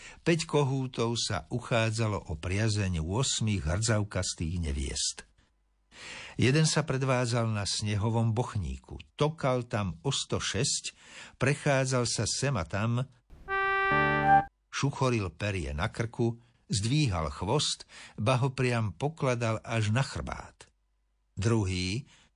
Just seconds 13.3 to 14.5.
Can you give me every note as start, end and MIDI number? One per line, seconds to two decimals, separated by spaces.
13.49 14.30 67
13.91 14.40 38
13.91 14.40 62
14.23 14.37 79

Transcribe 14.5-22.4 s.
šuchoril perie na krku, zdvíhal chvost, ba ho priam pokladal až na chrbát. Druhý,